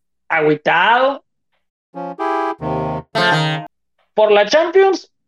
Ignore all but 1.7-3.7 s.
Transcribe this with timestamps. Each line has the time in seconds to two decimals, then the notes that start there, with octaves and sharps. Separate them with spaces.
1.95 F3 C#4
2.19 E4 G4 G#4
2.61 D#2 C3 D#3
3.15 C#3 F3 A3
3.32 D#3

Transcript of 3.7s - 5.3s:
por la Champions